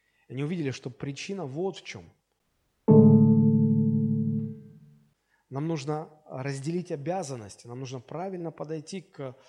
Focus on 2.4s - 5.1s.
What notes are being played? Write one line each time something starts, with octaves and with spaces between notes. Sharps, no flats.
A2 D3 E3 G#3 A3 A4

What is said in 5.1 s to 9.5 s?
нам нужно разделить обязанности, нам нужно правильно подойти к